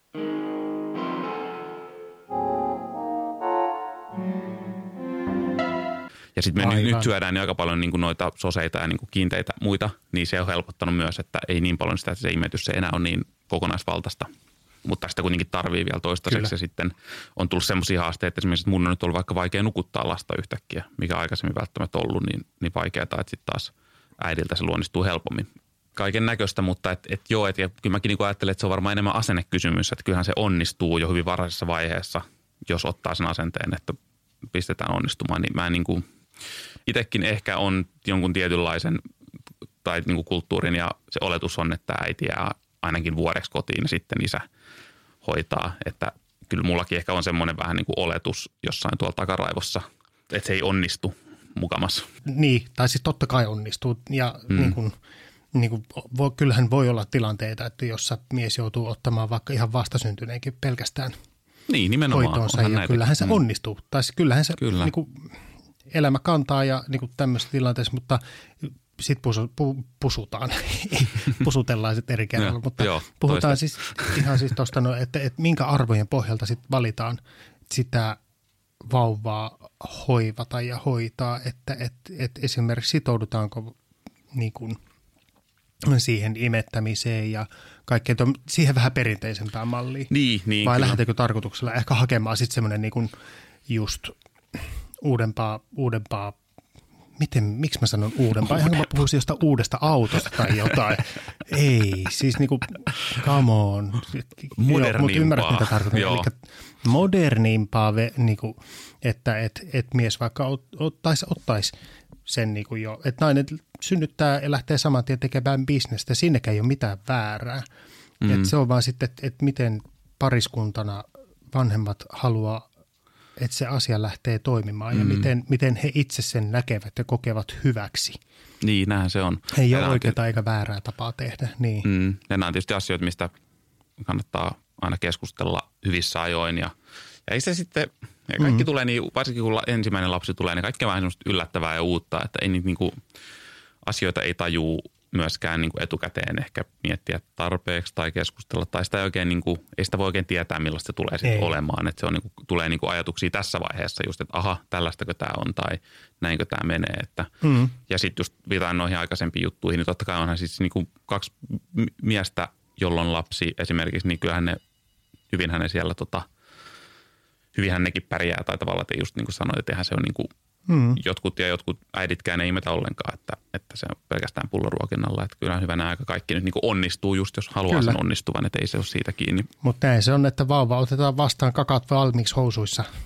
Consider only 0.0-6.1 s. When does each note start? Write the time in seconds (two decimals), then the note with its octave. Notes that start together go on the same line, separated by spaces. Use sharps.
0.15 D#3 G#3
0.94 D#3 F3 C4 B4 C6
1.23 A4 C5 G#5
2.30 D#2 A2 F#3 C4 G#4
2.94 A#3 D#4
3.41 F4 A4 C#5 F#5 A#5
4.12 A2 F#3 G3
4.93 F3 C4 F4
5.27 G2
5.59 E5 F5 B5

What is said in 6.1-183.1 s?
ja sitten me Aivan. nyt syödään niin aika paljon niin kuin noita soseita ja niin kuin kiinteitä muita, niin se on helpottanut myös, että ei niin paljon sitä, että se imetys se enää on niin kokonaisvaltaista. Mutta sitä kuitenkin tarvii vielä toistaiseksi Kyllä. ja sitten on tullut sellaisia haasteita, että esimerkiksi mun on nyt ollut vaikka vaikea nukuttaa lasta yhtäkkiä, mikä aikaisemmin välttämättä ollut niin, niin vaikeaa, että sitten taas äidiltä se luonnistuu helpommin kaiken näköistä, mutta et, et joo, et, ja kyllä mäkin niin ajattelen, että se on varmaan enemmän asennekysymys, että kyllähän se onnistuu jo hyvin varhaisessa vaiheessa, jos ottaa sen asenteen, että pistetään onnistumaan, niin mä niin kuin, itsekin ehkä on jonkun tietynlaisen tai niin kuin kulttuurin ja se oletus on, että äiti jää ainakin vuodeksi kotiin ja sitten isä hoitaa, että kyllä mullakin ehkä on semmoinen vähän niin kuin oletus jossain tuolla takaraivossa, että se ei onnistu mukamassa. Niin, tai siis totta kai onnistuu ja mm. niin kuin– niin kuin, voi, kyllähän voi olla tilanteita, että jossa mies joutuu ottamaan vaikka ihan vastasyntyneenkin pelkästään niin, nimenomaan. hoitoonsa ja näitä. kyllähän se mm. onnistuu. Tai kyllähän se Kyllä. niin kuin, elämä kantaa ja niin kuin tämmöisessä tilanteessa, mutta sitten pusu, pu, pusutaan, pusutellaan sitten eri kerralla, mutta joo, puhutaan toista. siis ihan siis tuosta, no, että, että minkä arvojen pohjalta sitten valitaan sitä vauvaa hoivata ja hoitaa, että, että, että esimerkiksi sitoudutaanko niin kuin– siihen imettämiseen ja kaikkeen tuon, siihen vähän perinteisempään malliin. Niin, niin Vai lähdetäänkö tarkoituksella ehkä hakemaan sitten semmoinen niin just uudempaa, uudempaa miten, miksi mä sanon uudempaa? Ihan mä puhuisin jostain uudesta autosta tai jotain. Ei, siis niinku, come on. Modernimpaa. Mutta ymmärrät, mitä tarkoitan. Eli modernimpaa, niinku, että et, et mies vaikka ottaisi, ottaisi sen niin kuin jo, että nainen synnyttää ja lähtee saman tien tekemään bisnestä, sinnekään ei ole mitään väärää. Mm. Et se on vaan sitten, että, että miten pariskuntana vanhemmat haluaa, että se asia lähtee toimimaan mm. ja miten, miten he itse sen näkevät ja kokevat hyväksi. Niin, näinhän se on. Ei ole oikeaa eikä väärää tapaa tehdä. Niin. Mm. Ja nämä on tietysti asioita, mistä kannattaa aina keskustella hyvissä ajoin ja– ja ei se sitten, ja kaikki mm-hmm. tulee niin, varsinkin kun ensimmäinen lapsi tulee, niin kaikki on vähän yllättävää ja uutta, että ei niitä niin kuin, asioita ei tajuu myöskään niin kuin etukäteen ehkä miettiä tarpeeksi tai keskustella. Tai sitä ei, oikein, niin kuin, ei sitä voi oikein tietää, millaista se tulee sitten olemaan. Että se on, niin kuin, tulee niin kuin ajatuksia tässä vaiheessa just, että aha, tällaistakö tämä on tai näinkö tämä menee. Että, mm. Ja sitten just viitaan noihin aikaisempiin juttuihin, niin totta kai onhan siis niin kuin kaksi miestä, jolla on lapsi esimerkiksi, niin kyllähän ne, hyvinhän ne siellä tota– hyvinhän nekin pärjää tai tavallaan, että just niin kuin sanoit, että eihän se on niin kuin mm. jotkut ja jotkut äiditkään ei imetä ollenkaan, että, että se on pelkästään pulloruokinnalla. Että kyllä hyvänä aika kaikki nyt niin onnistuu just, jos haluaa kyllä. sen onnistuvan, että ei se ole siitä kiinni. Mutta näin se on, että vauva otetaan vastaan kakat valmiiksi housuissa.